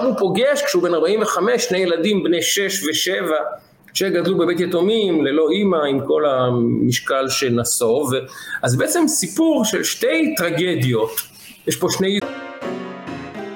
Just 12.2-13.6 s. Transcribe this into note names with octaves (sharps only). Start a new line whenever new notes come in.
C4 C#4 F4 A#4 C5 D5
C#3 F#3 G3 A3 B3 C#4
E2 A#2 C#3
G#3 E4 G4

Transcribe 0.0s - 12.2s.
הוא פוגש כשהוא בן 45 שני ילדים בני 6 ו-7 שגדלו בבית יתומים, ללא אימא, עם כל המשקל שנסוב, אז בעצם סיפור של שתי טרגדיות, יש פה שני